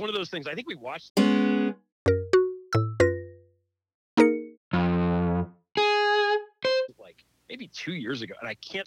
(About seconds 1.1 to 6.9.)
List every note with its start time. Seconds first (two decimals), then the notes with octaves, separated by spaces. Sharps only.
1.17 G#3 B3 C#4
2.06 F#2 A#4
2.33 F#4
2.73 A2 E6
3.00 F#2 F4 B4 A#6
4.17 A#3 D#4 G#4 A#4 C#7
4.73 F2
5.77 G#4
6.65 C5